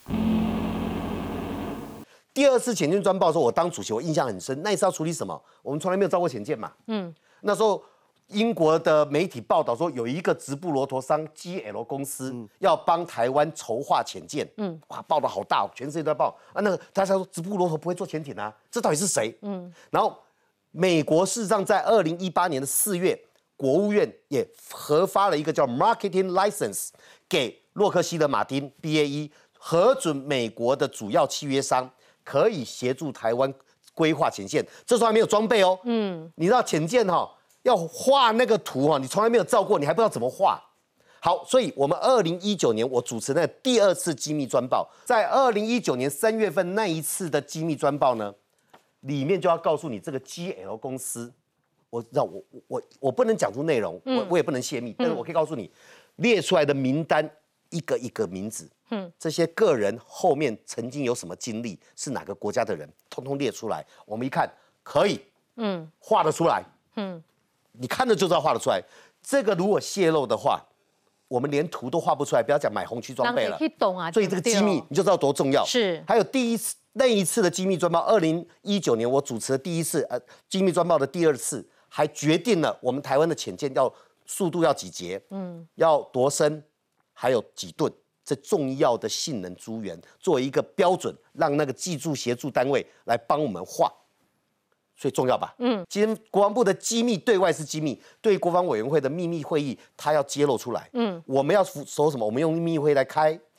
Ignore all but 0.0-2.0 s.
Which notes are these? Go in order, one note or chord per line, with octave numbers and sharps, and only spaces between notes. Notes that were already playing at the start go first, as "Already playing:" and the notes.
G1 F2 G#2 A3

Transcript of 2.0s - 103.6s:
第二次浅见专报的时候，我当主席，我印象很深。那一次要处理什么？我们从来没有招过浅见嘛，嗯。那时候，英国的媒体报道说，有一个直布罗陀商 GL 公司要帮台湾筹划潜舰。嗯，哇，报的好大，全世界都在报啊。那个大家说，直布罗陀不会做潜艇啊？这到底是谁？嗯，然后美国事实上在二零一八年的四月，国务院也核发了一个叫 Marketing License 给洛克希德马丁 BAE，核准美国的主要契约商 可以协助台湾。规划前线，这时候还没有装备哦。嗯，你知道潜舰哈要画那个图哈，你从来没有照过，你还不知道怎么画。好，所以我们二零一九年我主持那第二次机密专报，在二零一九年三月份那一次的机密专报呢，里面就要告诉你这个 GL 公司，我知道我我我不能讲出内容，我我也不能泄密，但是我可以告诉你列出来的名单一个一个名字。嗯，这些个人后面曾经有什么经历，是哪个国家的人，通通列出来。我们一看，可以，嗯，画得出来，嗯，你看着就知道画得出来。这个如果泄露的话，我们连图都画不出来，不要讲买红区装备了。懂啊，所以这个机密你就知道多重要。是，还有第一次那一次的机密专报，二零一九年我主持的第一次，呃，机密专报的第二次，还决定了我们台湾的潜舰要速度要几节，嗯，要多深，还有几吨。这重要的性能资源作为一个标准，让那个技术协助单位来帮我们画，所以重要吧？嗯，今天国防部的机密对外是机密，对国防委员会的秘密会议，他要揭露出来。嗯，我们要守什么？我们用秘密会来开，